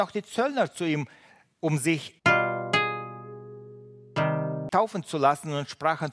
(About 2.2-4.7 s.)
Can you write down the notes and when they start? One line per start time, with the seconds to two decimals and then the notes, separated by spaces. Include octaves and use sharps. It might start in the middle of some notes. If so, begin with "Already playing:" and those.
2.26 B2 G3 F4
2.73 G#4
4.16 C3 D#3 G3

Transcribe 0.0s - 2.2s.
auch die Zöllner zu ihm, um sich